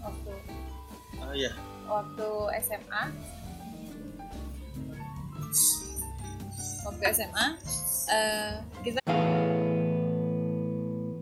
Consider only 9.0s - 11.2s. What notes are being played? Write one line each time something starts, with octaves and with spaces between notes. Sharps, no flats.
A2 E3 B3 G#4 F5